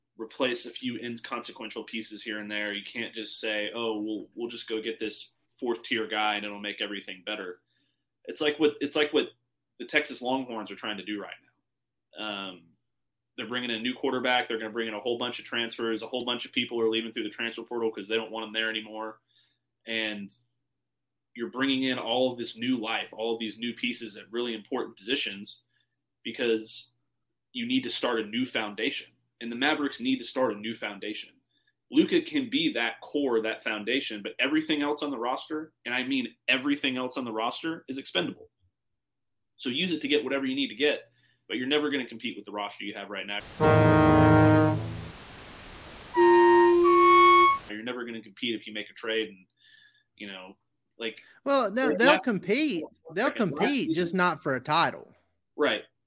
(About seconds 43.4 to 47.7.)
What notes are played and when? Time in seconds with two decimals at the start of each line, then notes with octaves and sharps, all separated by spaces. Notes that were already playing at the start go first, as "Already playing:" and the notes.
43.60 E2 A2 D#3
46.16 F4 A#5
46.86 C#6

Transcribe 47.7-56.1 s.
You're never going to compete if you make a trade and, you know, like. Well, no, they'll compete. They'll compete, just not for a title. Right.